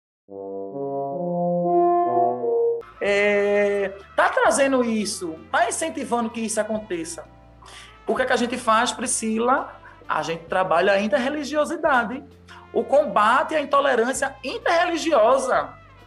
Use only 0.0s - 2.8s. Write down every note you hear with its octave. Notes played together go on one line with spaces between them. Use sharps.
G2
C#3
F3
F4
B2
A#4